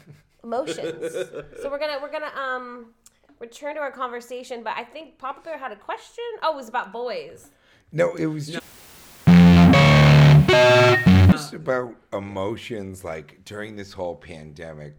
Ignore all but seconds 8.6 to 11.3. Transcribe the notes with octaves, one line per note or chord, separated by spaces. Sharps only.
F2
D2 C#5
F#4 D#5
F#2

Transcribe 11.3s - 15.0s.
just about emotions like during this whole pandemic.